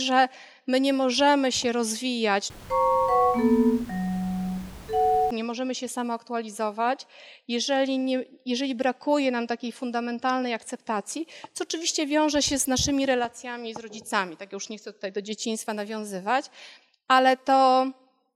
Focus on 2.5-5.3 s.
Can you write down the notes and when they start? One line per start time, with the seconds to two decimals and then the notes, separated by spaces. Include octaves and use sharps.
2.70 C5 A#5 C#6
3.08 B4 F#5 C#6
3.34 A#3 B3 A4
3.89 F#3
4.89 A4 F#5